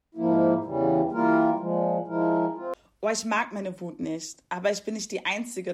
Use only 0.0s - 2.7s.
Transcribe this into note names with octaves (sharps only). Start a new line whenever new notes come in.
G#2 F3 A#3 E4
E2 C#3 E3 G3
E3 G3 A#3 F4 A#4
A#2 F3 G#3
F3 G#3 E4 A#4
C4 F4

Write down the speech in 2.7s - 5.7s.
oh, ich mag meine Wut nicht, aber ich bin nicht die Einzige.